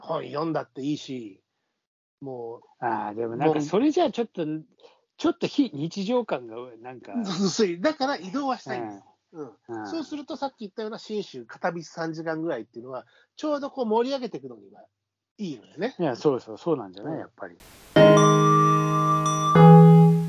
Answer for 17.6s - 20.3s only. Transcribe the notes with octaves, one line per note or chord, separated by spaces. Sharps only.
D#3 G#3 D#5
D6
D6
E3 G#4